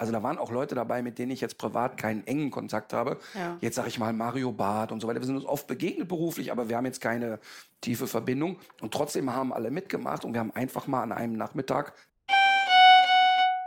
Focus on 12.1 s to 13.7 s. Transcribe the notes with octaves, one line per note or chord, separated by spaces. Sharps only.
G5
F#5
F#5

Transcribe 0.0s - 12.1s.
Also da waren auch Leute dabei, mit denen ich jetzt privat keinen engen Kontakt habe. Ja. Jetzt sage ich mal Mario Barth und so weiter. Wir sind uns oft begegnet beruflich, aber wir haben jetzt keine tiefe Verbindung. Und trotzdem haben alle mitgemacht und wir haben einfach mal an einem Nachmittag